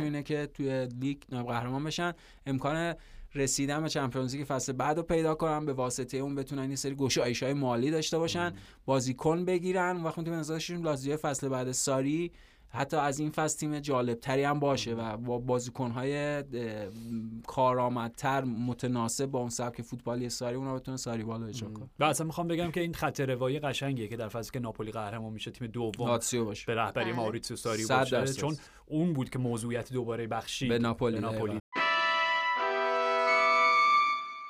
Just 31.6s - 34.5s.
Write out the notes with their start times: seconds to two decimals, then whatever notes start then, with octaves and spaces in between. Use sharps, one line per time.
31.75 D5 E5 B5
32.57 B3 G4 E5
33.27 D6 C#7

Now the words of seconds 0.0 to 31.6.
اینه که توی لیگ نایب قهرمان بشن. امکان رسیدن به Champions League فصل بعد رو پیدا کنن به واسطه اون بتونن یه سری گشایش های مالی داشته باشن بازیکن بگیرن. وقتی تو نظرشون لازیو فصل بعد ساری حتی از این فصل تیم جالب تری هم باشه و با بازیکن های کارآمدتر متناسب با اون سبک فوتبالی ساری اونا بتونه ساری بالا اجرا کنه و اصلا می‌خوام بگم که این خط روایی قشنگیه که در فصلی که ناپولی قهرمان میشه تیم دوم لاتسیو باشه به رهبری بله. ماوریتسیو ساری باشه. چون اون بود که موضوعیت دوباره بخشید به ناپولی، به ناپولی.